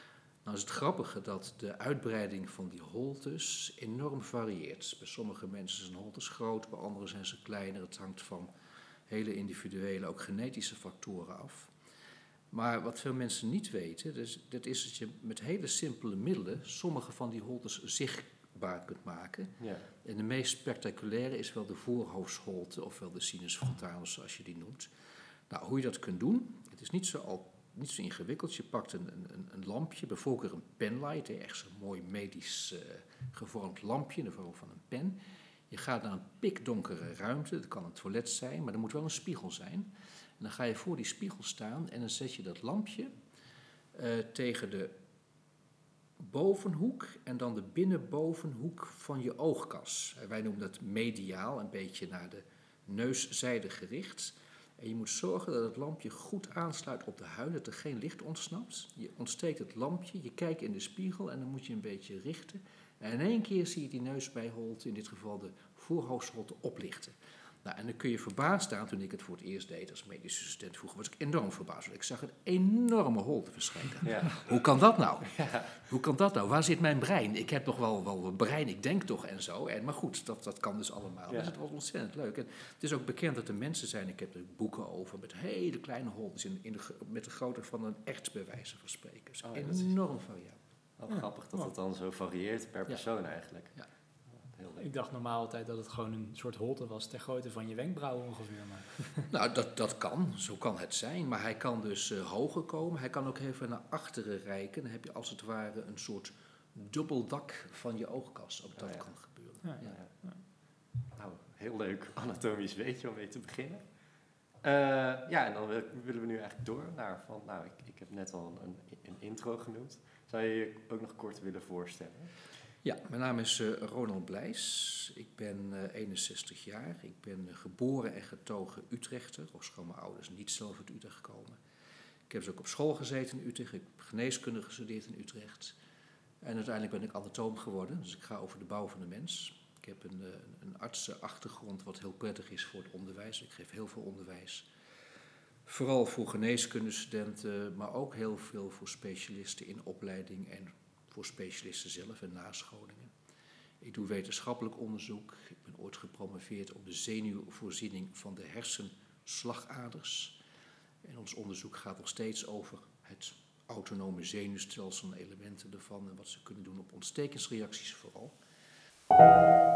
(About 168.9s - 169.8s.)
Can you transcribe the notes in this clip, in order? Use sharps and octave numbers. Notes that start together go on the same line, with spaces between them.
F#5
E3 D#5 F5